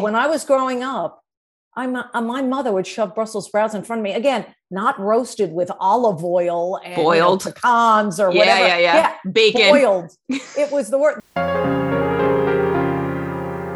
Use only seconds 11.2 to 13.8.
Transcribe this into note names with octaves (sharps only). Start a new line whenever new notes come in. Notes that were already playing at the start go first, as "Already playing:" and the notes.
F2 C#5 F5
C#5
G#4 C5
C#3 G3
F2 A#4 C#5
G#4
A#4
C#3 G3 G#4 C5
F2 G4 A#4
C#3 F4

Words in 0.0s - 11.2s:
when I was growing up, I'm, uh, my mother would shove Brussels sprouts in front of me. Again, not roasted with olive oil and you know, Boiled. pecans or Yeah, whatever. yeah, yeah. Bacon. Boiled. it was the word.